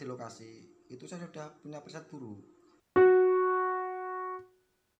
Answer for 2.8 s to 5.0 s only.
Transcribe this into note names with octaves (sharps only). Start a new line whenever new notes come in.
F#4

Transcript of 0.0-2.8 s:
di lokasi itu saya sudah punya preset buru